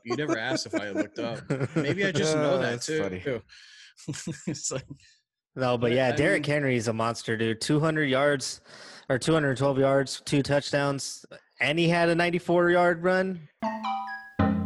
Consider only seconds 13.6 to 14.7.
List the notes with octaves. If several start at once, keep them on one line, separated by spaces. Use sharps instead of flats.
A3 A5 A#6
G5 B5 D#6
G#6
F#2 F3 G#3 C4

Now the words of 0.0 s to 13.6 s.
You never asked if I had looked up. Maybe I just know oh, that too. it's like. No, but yeah, Derrick Henry is a monster, dude. 200 yards or 212 yards, two touchdowns and he had a 94 yard run.